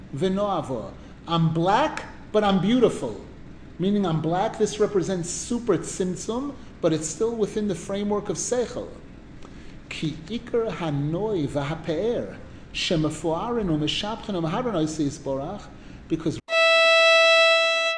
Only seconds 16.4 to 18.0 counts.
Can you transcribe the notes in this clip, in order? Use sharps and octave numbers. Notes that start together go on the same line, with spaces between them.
E5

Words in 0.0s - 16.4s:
Venoava. I'm black, but I'm beautiful. Meaning I'm black, this represents super tzimtzum, but it's still within the framework of Seichel. Because